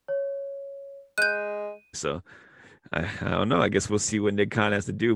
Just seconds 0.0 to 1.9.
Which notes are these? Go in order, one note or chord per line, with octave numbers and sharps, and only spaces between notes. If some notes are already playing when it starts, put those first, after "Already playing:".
C#5
G#3 F#6 G6 D#7